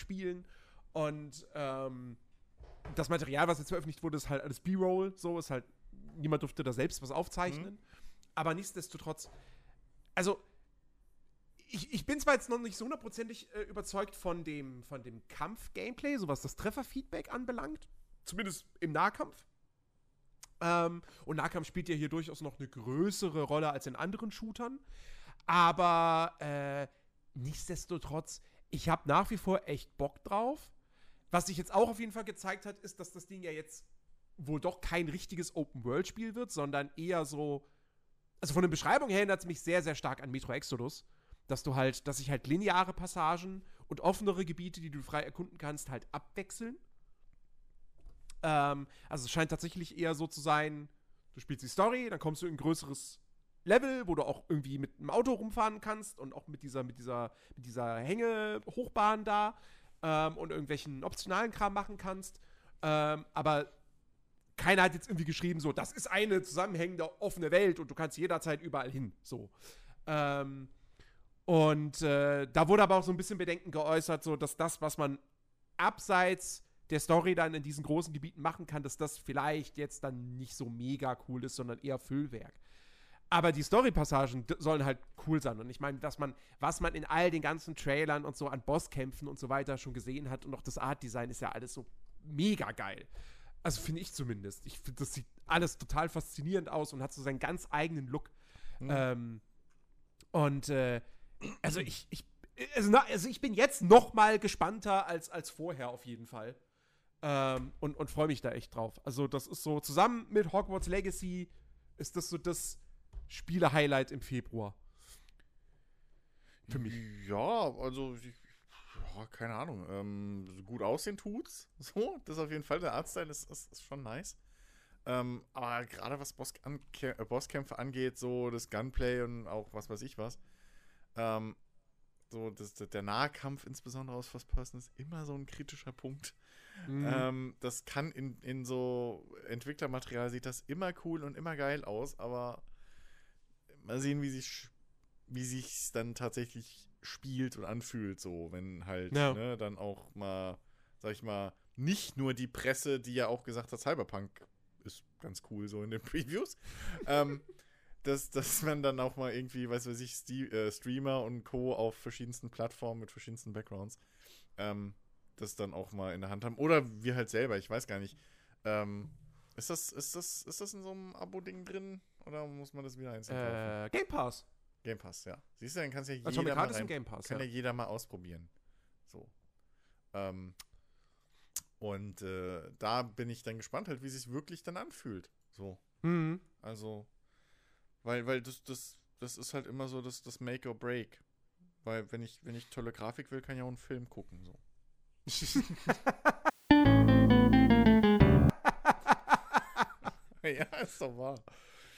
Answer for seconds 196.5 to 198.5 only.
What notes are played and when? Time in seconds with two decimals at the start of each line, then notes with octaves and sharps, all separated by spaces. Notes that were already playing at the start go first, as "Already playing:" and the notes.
196.71 D4
196.85 A1 A2 C#4
197.08 C4
197.30 B3
197.53 C4
197.70 A#3
197.86 A3
198.03 G#3
198.20 E1 D2 C#3 G3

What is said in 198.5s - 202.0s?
ja, ist doch wahr.